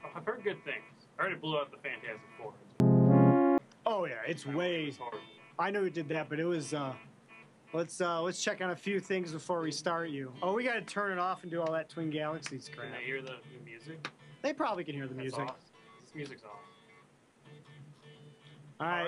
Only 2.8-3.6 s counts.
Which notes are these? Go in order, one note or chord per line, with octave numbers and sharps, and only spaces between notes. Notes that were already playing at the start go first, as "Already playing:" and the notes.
Already playing: C3 F3 G#3
C#4 F4